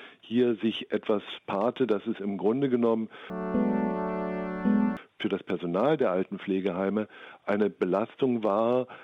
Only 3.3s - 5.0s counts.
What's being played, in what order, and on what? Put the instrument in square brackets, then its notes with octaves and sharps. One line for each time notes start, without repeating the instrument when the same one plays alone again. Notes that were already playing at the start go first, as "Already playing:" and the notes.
Already playing: [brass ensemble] F#3 A3 D4
[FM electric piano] G#3 B3
G#3 B3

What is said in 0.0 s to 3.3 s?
hier sich etwas paarte, dass es im Grunde genommen